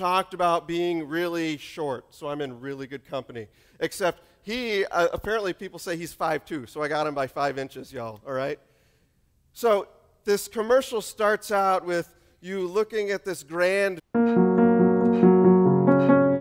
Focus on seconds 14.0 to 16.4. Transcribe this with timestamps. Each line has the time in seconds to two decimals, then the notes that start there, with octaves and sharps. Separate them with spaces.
14.14 A#3
14.36 F#3
14.58 A#3
14.79 F#3
15.01 A#3
15.23 F#3
15.44 F#3
15.66 C#3
15.87 C#4
16.09 C#4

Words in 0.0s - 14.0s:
talked about being really short, so I'm in really good company. Except he, uh, apparently, people say he's 5'2, so I got him by five inches, y'all, all right? So this commercial starts out with you looking at this grand